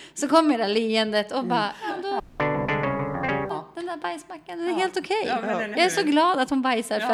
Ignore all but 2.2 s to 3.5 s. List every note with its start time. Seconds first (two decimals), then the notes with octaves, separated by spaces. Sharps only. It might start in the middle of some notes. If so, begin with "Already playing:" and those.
2.40 B2 D3 D4
2.55 C2
2.68 D3 G#3 D4
2.83 C2 C#3 C#4
2.99 D3
3.14 F2
3.23 C4
3.28 C#3 G3 C#4